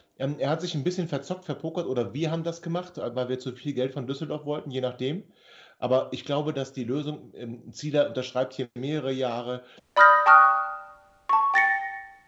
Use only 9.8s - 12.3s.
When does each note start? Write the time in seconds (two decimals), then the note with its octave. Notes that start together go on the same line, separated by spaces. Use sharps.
9.97 D5 B5 D#6 F6 G6 A#6
10.26 G5 A5 C#6 D#6 F6 F#6
11.29 A5 C#6
11.54 G5 A6 A#6 C#7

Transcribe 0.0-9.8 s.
Ähm, er hat sich ein bisschen verzockt, verpokert oder wir haben das gemacht, weil wir zu viel Geld von Düsseldorf wollten, je nachdem. Aber ich glaube, dass die Lösung, ähm, Zieler unterschreibt hier mehrere Jahre